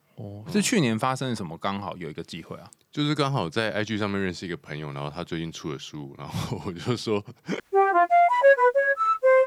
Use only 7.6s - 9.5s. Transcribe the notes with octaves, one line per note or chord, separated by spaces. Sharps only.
G4
F4
F5
B5
C#5
B4
C#5
E6
C5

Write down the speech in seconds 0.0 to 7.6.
哦，是去年发生了什么？刚好有一个机会啊。就是刚好在 IG 上面认识一个朋友，然后他最近出了书，然后我就说